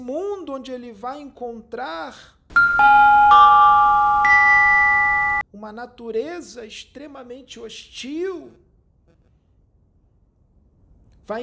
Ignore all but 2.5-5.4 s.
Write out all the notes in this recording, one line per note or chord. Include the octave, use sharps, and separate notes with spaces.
F6
G#5
D6
B6